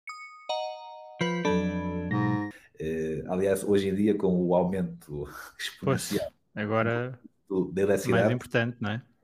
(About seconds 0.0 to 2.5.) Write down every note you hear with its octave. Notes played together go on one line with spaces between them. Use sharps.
D#6 C#7
D#5 F#5 A#5
F3 B4 B5 G6
F2 F#3 D4 A4 B5 G#6
B1 G#2 G#3 A#6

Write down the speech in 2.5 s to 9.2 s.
Uh, aliás, hoje em dia, com o aumento exponencial pois, agora do, da eletricidade, mais importante, não é?